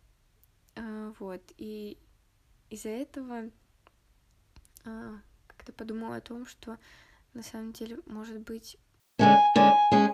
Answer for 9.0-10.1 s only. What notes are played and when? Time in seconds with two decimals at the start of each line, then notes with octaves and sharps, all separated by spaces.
9.19 D3 G#3 C#4 G#5
9.55 D3 G#3 C#4 G#5
9.92 G#3 C#4 G#4